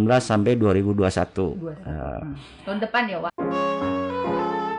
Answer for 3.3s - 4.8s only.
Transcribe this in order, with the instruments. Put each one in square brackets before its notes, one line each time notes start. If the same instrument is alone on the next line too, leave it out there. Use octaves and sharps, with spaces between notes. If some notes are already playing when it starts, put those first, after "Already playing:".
[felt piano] F3 G#3 C#4 F4
[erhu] C#5
[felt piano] F#2 [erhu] C#5
[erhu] B4
[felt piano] F3 G#3 C#4 F4
[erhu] A4